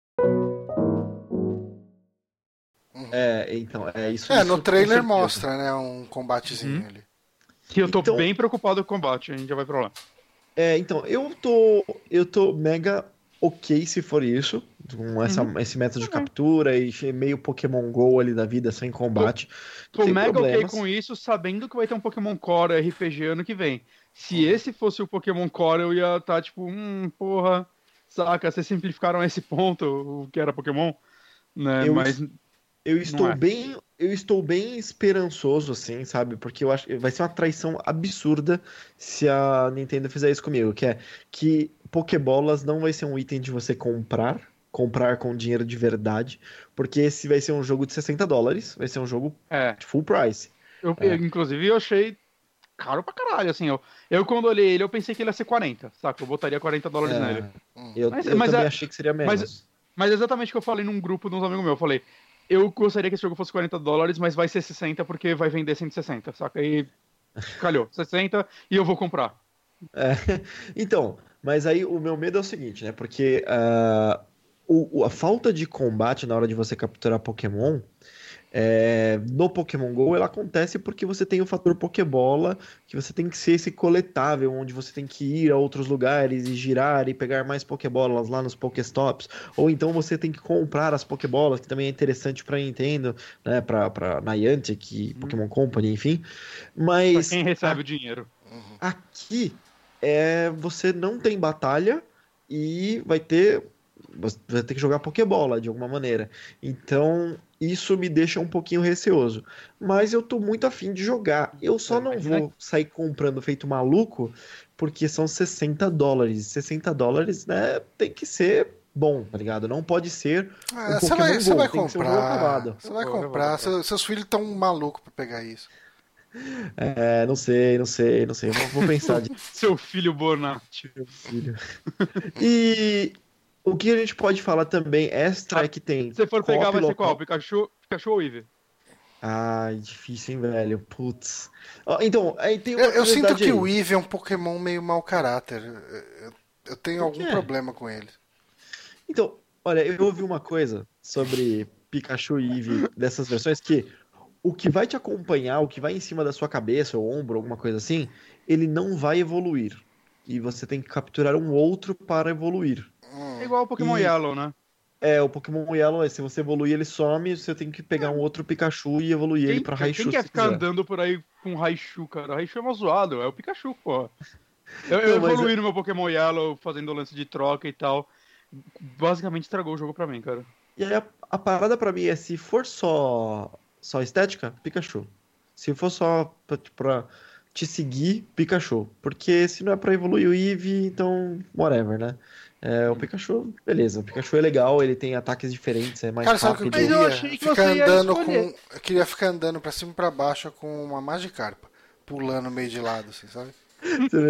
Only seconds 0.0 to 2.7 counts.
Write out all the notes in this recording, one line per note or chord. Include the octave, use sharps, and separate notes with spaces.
B4
B2 F#3 B3 C#5
D#5
G#2 E3 A#3 C#5
G#2 F#3 A#3